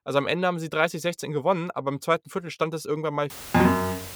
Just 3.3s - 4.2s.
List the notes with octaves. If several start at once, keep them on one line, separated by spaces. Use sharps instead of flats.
F2
F#3
F#2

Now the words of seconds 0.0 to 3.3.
Also am Ende haben sie 30-16 gewonnen, aber im zweiten Viertel stand es irgendwann mal